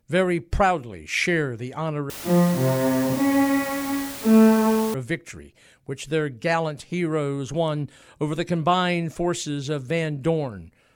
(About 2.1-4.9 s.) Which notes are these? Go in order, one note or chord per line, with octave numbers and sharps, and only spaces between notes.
F3
C3
C#4
A3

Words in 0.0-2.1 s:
very proudly share the honor